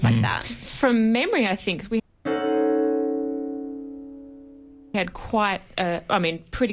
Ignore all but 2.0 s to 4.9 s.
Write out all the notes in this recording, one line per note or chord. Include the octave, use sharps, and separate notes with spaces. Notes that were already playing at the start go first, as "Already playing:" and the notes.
C#4 D#4 A4 C5 F#5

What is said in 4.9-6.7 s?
had quite, uh, I mean, pretty